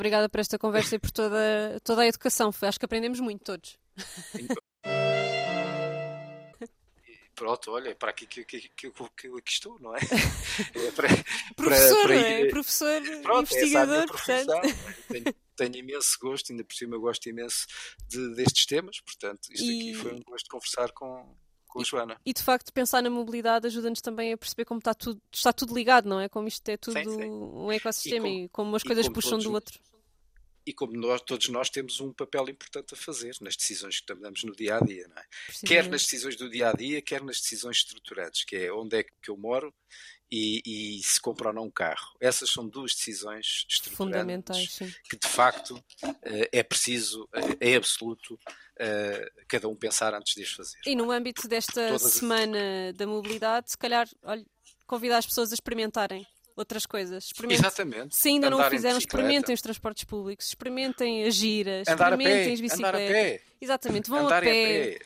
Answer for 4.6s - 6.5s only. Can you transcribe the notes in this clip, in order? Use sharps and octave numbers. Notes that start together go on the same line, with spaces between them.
C#3 G3 A#3 E5
F5
D3 F3 A#3 E5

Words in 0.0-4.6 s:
obrigada por esta conversa e por toda, toda a educação. Acho que aprendemos muito todos.